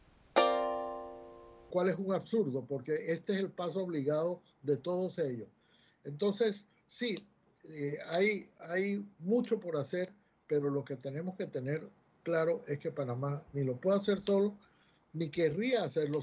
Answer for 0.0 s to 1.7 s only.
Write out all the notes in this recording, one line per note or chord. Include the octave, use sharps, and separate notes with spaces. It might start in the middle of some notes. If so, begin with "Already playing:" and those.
C4 F4 A#4 D5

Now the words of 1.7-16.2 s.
cual es un absurdo porque este es el paso obligado de todos ellos. Entonces, sí, eh, hay, hay mucho por hacer, pero lo que tenemos que tener claro es que Panamá ni lo puede hacer solo, ni querría hacerlo